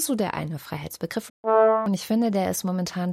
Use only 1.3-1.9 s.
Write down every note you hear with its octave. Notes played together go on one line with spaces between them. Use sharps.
A3